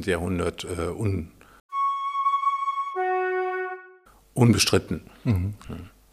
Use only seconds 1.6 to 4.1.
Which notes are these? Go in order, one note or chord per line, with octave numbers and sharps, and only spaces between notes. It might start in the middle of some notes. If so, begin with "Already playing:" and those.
C#6
F#4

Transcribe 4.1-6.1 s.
unbestritten. Mhm.